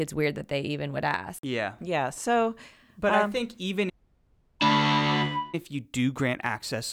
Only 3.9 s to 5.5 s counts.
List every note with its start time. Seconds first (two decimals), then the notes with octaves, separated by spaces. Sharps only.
4.62 D2 D4 B5